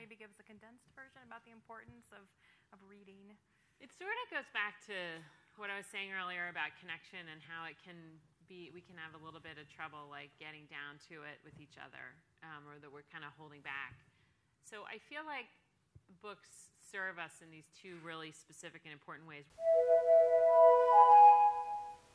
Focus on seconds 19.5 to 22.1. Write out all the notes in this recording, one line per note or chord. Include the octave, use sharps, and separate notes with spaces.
E5
B4
E5
E5
B4
E5
B5
B4
B5
G#5
G#5